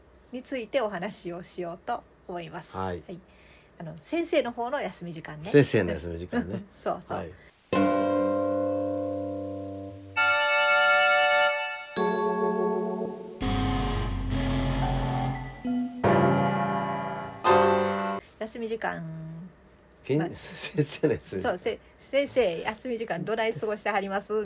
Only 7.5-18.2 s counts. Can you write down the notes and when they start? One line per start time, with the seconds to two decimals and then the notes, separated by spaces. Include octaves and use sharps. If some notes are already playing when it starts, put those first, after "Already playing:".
7.73 G2 C5
10.16 D5 F#5 A5 F6
11.97 F#3 A3 G#4 A5 C#6
13.42 F#1 G2 A#2 C4 G#4 F#5
14.32 C3 A3 C#4
14.82 F#5 G5 A5
15.35 B6
15.65 B3 F5
16.04 A1 G2 C#3 F3 G3
17.44 G2 G3 F#4 C5 A5 D#6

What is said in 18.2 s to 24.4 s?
休み時間まあ先生の休み。そうせ先生休み時間どない過ごしてはります？